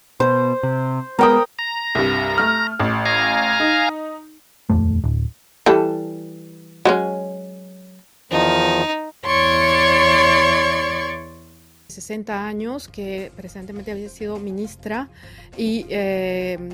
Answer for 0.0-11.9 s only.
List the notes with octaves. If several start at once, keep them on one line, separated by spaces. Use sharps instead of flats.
B2 C5
C3
G#3 B3 A#4 G5 D#6
A#5
C2 G2
A3 F6
A1
F5 G#5 A#5
D#4
D#1 F2 A3
D1
E3 G3 A4
F#3 G#3 C#4
E2 D#3 F3 D#4
E2 C#5 D5 C6 C#6 G#6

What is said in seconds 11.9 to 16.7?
60 años que recientemente había sido ministra y eh,